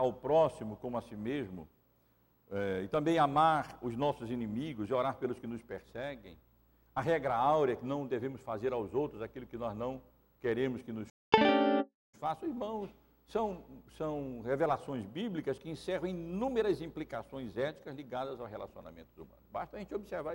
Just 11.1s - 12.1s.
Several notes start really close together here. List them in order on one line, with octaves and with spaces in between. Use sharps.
A4 A3 D4 G4 C#4